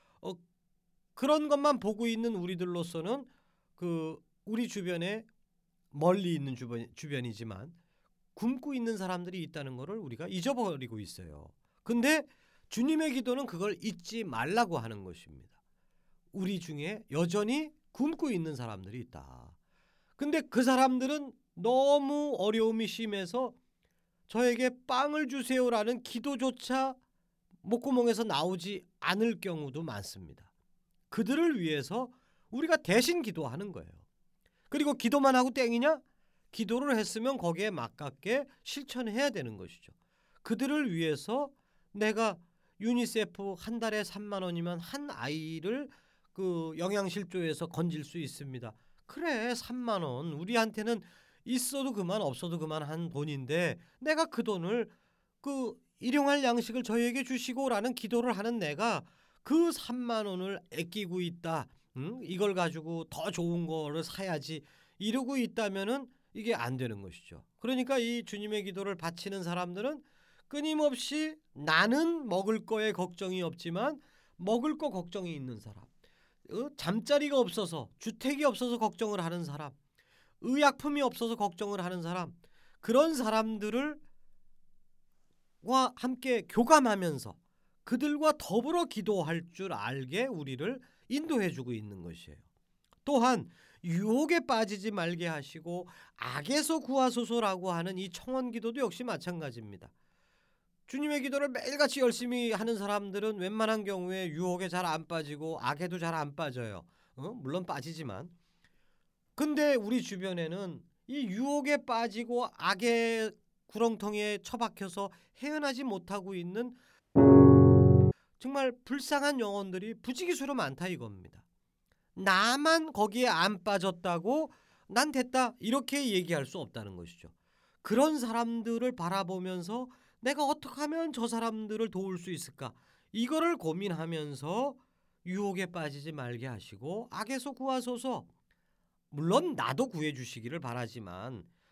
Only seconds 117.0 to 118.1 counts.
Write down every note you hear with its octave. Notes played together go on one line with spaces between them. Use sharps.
F#2 A#2 C#3 F#3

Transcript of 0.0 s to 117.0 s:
어 그런 것만 보고 있는 우리들로서는 그 우리 주변에 멀리 있는 주변 주변이지만 굶고 있는 사람들이 있다는 것을 우리가 잊어버리고 있어요. 근데 주님의 기도는 그걸 잊지 말라고 하는 것입니다. 우리 중에 여전히 굶고 있는 사람들이 있다. 근데 그 사람들은 너무 어려움이 심해서 저에게 빵을 주세요라는 기도조차 목구멍에서 나오지 않을 경우도 많습니다. 그들을 위해서 우리가 대신 기도하는 거예요. 그리고 기도만 하고 땡이냐? 기도를 했으면 거기에 맞게 실천해야 되는 것이죠. 그들을 위해서 내가 유니세프 한 달에 3만 원이면 한 아이를 그 영양실조에서 건질 수 있습니다. 그래 3만 원 우리한테는 있어도 그만 없어도 그만 한 돈인데 내가 그 돈을 그 일용할 양식을 저에게 주시고라는 기도를 하는 내가 그 3만 원을 아끼고 있다. 응? 이걸 가지고 더 좋은 거를 사야지 이러고 있다면은 이게 안 되는 것이죠. 그러니까 이 주님의 기도를 바치는 사람들은 끊임없이 나는 먹을 거에 걱정이 없지만 먹을 거 걱정이 있는 사람, 어? 잠자리가 없어서 주택이 없어서 걱정을 하는 사람, 의약품이 없어서 걱정을 하는 사람 그런 사람들을 과 함께 교감하면서 그들과 더불어 기도할 줄 알게 우리를 인도해 주고 있는 것이에요. 또한 유혹에 빠지지 말게 하시고 악에서 구하소서라고 하는 이 청원 기도도 역시 마찬가지입니다. 주님의 기도를 매일같이 열심히 하는 사람들은 웬만한 경우에 유혹에 잘 안 빠지고 악에도 잘 안 빠져요. 어? 물론 빠지지만. 근데 우리 주변에는 이 유혹에 빠지고 악의 구렁텅이에 처박혀서 헤어나지 못하고 있는